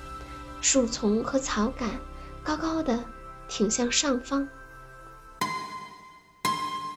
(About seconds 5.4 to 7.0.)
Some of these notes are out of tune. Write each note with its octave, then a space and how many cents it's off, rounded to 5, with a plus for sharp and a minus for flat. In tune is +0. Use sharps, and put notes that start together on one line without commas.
C6 -20
C6 +15